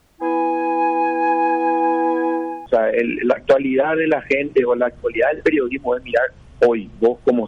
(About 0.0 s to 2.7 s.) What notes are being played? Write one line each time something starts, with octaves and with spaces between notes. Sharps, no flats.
B3 E4 G#5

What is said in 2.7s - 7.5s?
sea, el- la actualidad de la gente o la actualidad del periodismo es mirar hoy, vos cómo